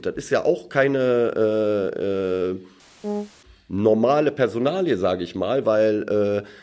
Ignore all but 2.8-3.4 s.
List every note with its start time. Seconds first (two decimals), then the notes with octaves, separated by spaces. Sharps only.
3.04 G#3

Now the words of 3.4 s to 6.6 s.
normale Personalie, sage ich mal, weil äh,